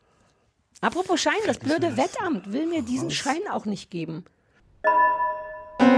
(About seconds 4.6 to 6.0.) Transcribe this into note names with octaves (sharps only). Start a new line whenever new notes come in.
D#5 B5
B3 C4